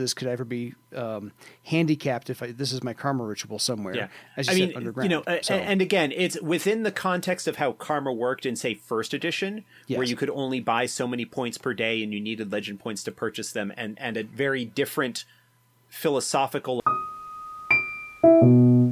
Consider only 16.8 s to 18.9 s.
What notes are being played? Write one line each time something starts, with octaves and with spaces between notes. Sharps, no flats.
D#6
D7
E4
B2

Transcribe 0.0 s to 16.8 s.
this? Could I ever be um, handicapped if I, this is my karma ritual somewhere? Yeah, as you I said, mean, underground. you know, a- So- and again, it's within the context of how karma worked in, say, first edition, where you could only buy so many points per day, and you needed legend points to purchase them, and and a very different philosophical